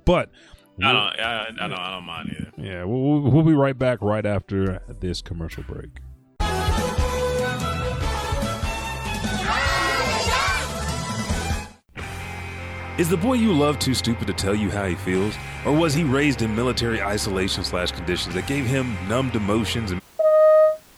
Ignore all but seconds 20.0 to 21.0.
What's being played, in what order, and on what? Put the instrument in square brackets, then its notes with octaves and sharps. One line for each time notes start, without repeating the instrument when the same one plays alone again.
[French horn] D#5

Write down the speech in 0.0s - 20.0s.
But I don't, I, I don't, I don't mind either. yeah, we'll, we'll, we'll be right back right after this commercial break. Is the boy you love too stupid to tell you how he feels? Or was he raised in military isolation slash conditions that gave him numbed emotions and